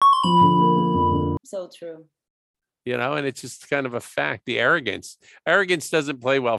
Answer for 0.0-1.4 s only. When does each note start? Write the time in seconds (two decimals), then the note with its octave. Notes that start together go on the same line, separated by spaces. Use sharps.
0.02 C#6
0.13 C6
0.23 F3 B5
0.41 D3
0.59 A#3
0.76 A#3
0.94 F2
1.11 D3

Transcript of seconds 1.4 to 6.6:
So true you know and it's just kind of a fact the arrogance arrogance doesn't play well